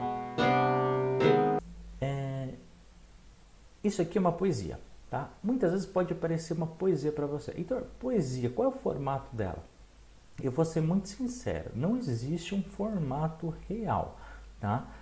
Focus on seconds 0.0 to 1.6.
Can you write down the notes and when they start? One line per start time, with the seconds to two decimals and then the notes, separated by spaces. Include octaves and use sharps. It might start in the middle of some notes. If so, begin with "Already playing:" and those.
Already playing: B2 G#3 B3
0.38 C3 G3 B3 D4
1.20 D#3 G#3 B3 C4